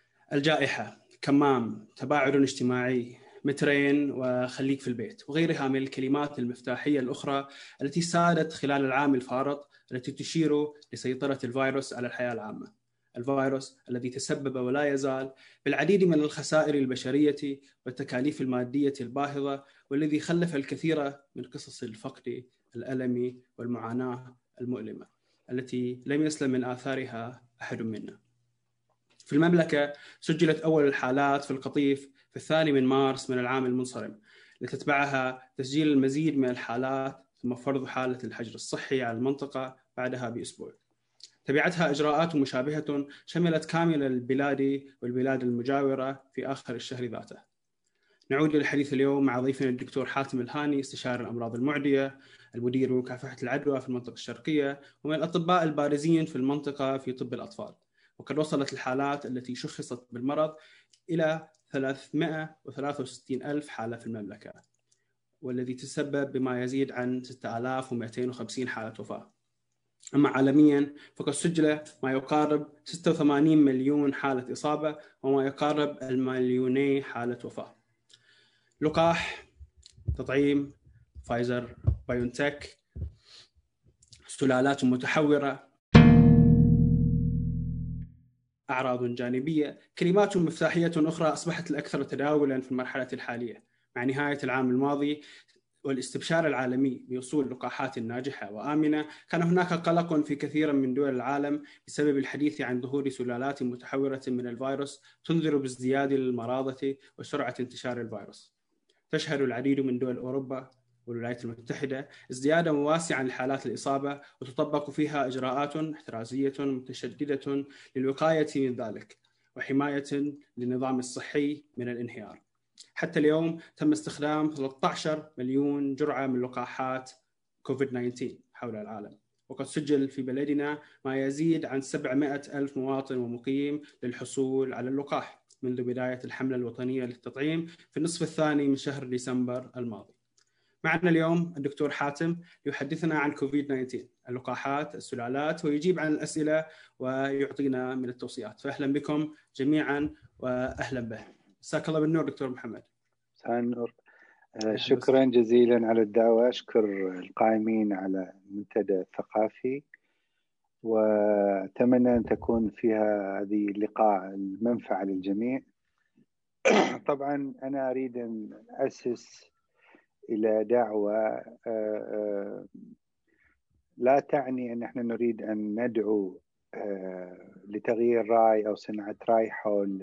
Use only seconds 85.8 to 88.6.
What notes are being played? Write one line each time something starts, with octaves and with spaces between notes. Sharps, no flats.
E1 D#3 A#3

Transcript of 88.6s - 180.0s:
أعراض جانبية. كلمات مفتاحية أخرى أصبحت الأكثر تداولا في المرحلة الحالية مع نهاية العام الماضي والاستبشار العالمي بوصول لقاحات ناجحة وآمنة. كان هناك قلق في كثير من دول العالم بسبب الحديث عن ظهور سلالات متحورة من الفيروس تنذر بازدياد المراضة وسرعة انتشار الفيروس. تشهد العديد من دول أوروبا والولايات المتحدة ازديادا واسعا لحالات الإصابة وتطبق فيها إجراءات احترازية متشددة للوقاية من ذلك وحماية للنظام الصحي من الانهيار. حتى اليوم تم استخدام 13 مليون جرعة من لقاحات كوفيد 19 حول العالم وقد سجل في بلدنا ما يزيد عن 700 ألف مواطن ومقيم للحصول على اللقاح منذ بداية الحملة الوطنية للتطعيم في النصف الثاني من شهر ديسمبر الماضي. معنا اليوم الدكتور حاتم يحدثنا عن كوفيد 19 اللقاحات السلالات ويجيب عن الأسئلة ويعطينا من التوصيات. فاهلا بكم جميعا واهلا به. مساك الله بالنور دكتور محمد. مساء النور. آه، شكرا جزيلا على الدعوة. أشكر القائمين على المنتدى الثقافي وأتمنى أن تكون فيها هذه اللقاء المنفعة للجميع. طبعا أنا أريد أن أسس إلى دعوة آه، آه، لا تعني أن إحنا نريد أن ندعو آه، لتغيير رأي أو صناعة رأي حول